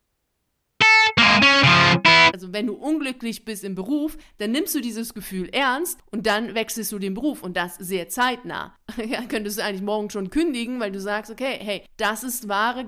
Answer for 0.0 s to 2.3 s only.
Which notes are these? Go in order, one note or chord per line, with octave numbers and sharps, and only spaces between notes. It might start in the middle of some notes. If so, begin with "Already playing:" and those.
A4
G#3 A#3
C#4
C#3 F3
B3 E4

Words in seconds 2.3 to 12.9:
Also wenn du unglücklich bist im Beruf, dann nimmst du dieses Gefühl ernst und dann wechselst du den Beruf und das sehr zeitnah. ja, könntest du eigentlich morgen schon kündigen, weil du sagst, okay, hey, das ist wahre